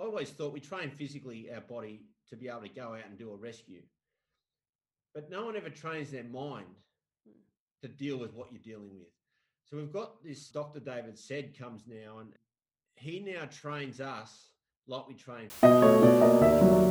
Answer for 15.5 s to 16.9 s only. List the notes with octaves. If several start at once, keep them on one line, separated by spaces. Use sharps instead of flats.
B2 D#5
A3 C#5
B2 D5
A#3 D#5
D#2 E5
D5
F#3 C#5
D5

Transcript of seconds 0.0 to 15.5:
always thought we train physically our body to be able to go out and do a rescue. But no one ever trains their mind Hmm. to deal with what you're dealing with. So we've got this Dr. David Said comes now and he now trains us like we train